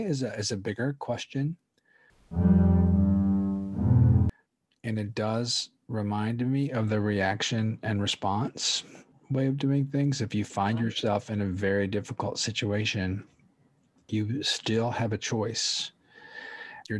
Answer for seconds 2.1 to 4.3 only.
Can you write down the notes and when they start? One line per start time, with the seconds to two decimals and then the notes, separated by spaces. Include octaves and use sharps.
2.34 F2 G3
2.89 G2
3.74 F2 G#2 B2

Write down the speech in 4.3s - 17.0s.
and it does remind me of the reaction and response way of doing things. If you find uh-huh. yourself in a very difficult situation you still have a choice. Your